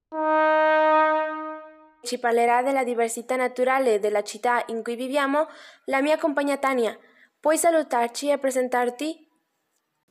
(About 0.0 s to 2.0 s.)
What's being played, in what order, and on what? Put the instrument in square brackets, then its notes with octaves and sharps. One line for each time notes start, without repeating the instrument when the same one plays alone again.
[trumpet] D#4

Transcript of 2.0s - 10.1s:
ci parlerà della diversità naturale della città in cui viviamo la mia compagna Tania. Puoi salutarci e presentarti?